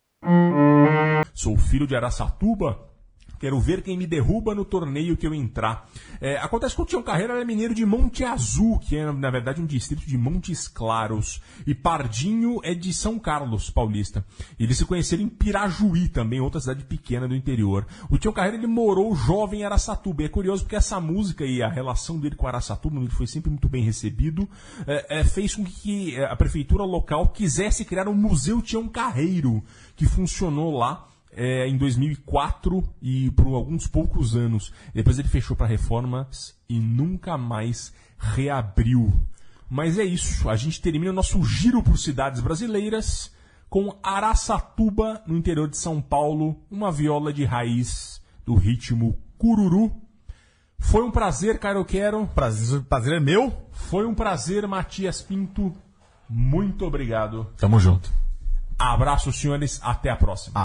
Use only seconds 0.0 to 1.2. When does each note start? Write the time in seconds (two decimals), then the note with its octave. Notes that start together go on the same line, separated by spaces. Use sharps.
0.24 F3
0.54 D3
0.84 D#3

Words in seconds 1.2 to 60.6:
Sou filho de Araçatuba, Quero ver quem me derruba no torneio que eu entrar. É, acontece que o Tião Carreira era mineiro de Monte Azul, que é, na verdade, um distrito de Montes Claros. E Pardinho é de São Carlos, paulista. Eles se conheceram em Pirajuí, também, outra cidade pequena do interior. O Tião Carreira, ele morou jovem em Araçatuba. E é curioso porque essa música e a relação dele com Araçatuba, onde foi sempre muito bem recebido, é, é, fez com que é, a prefeitura local quisesse criar um Museu Tião Carreiro, que funcionou lá é, em 2004 e por alguns poucos anos. Depois ele fechou para reformas e nunca mais reabriu. Mas é isso, a gente termina o nosso giro por cidades brasileiras com Araçatuba, no interior de São Paulo, uma viola de raiz do ritmo cururu. Foi um prazer, Cairo Quero. Prazer, prazer é meu. Foi um prazer, Matias Pinto. Muito obrigado. Tamo junto. Abraço, senhores. Até a próxima.